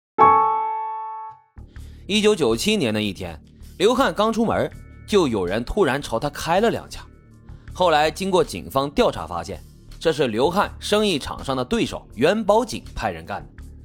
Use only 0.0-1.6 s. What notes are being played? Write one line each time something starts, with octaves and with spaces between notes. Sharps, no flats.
A4 G#5 C#6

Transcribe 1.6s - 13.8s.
一九九七年的一天，刘汉刚出门，就有人突然朝他开了两枪。后来经过警方调查发现，这是刘汉生意场上的对手元宝锦派人干的。